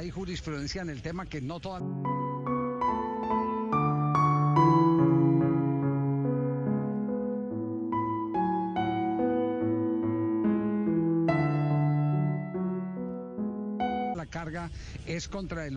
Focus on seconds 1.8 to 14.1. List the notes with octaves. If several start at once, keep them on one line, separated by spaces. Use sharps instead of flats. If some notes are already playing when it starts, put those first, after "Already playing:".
Already playing: C#3 F#3
B3 B5
B3 C#6
B5
A3 A5
A5
A3 B5
D3 D6
D3 C#6
E3 B5
C#3
C#3
C#3
B3
G#3
B3
A2
A2 B5
F#3 G#5
A2 F#5
B3
A2
A2
G#3
E3
D3 E5
D3
F#3
F#3
B3
G#3
B3 F#5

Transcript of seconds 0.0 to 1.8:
hay jurisprudencia en el tema que no toda